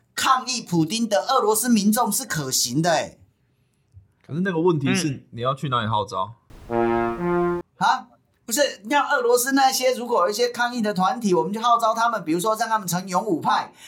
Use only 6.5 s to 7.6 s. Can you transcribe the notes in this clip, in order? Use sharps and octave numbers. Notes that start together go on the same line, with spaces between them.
A#2
F3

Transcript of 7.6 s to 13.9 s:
啊？不是，像俄罗斯那些，如果有一些抗议的团体，我们就号召他们，比如说让他们成勇武派。